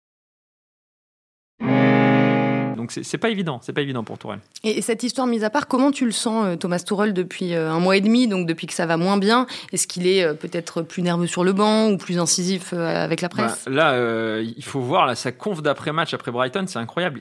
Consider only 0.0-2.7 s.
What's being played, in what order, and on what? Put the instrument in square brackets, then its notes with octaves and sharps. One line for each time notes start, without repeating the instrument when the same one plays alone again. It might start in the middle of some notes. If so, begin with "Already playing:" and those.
[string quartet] C3 D#3 G#3 A#3 C#4